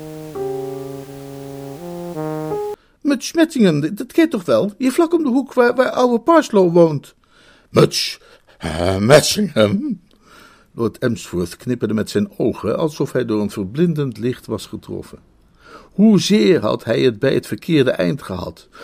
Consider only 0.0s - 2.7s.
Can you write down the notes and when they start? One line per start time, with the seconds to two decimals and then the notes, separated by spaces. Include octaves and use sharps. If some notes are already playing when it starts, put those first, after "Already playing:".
Already playing: D#3
0.35 C#3 G4
1.06 C#3
1.79 F3
2.15 D#3
2.51 G#4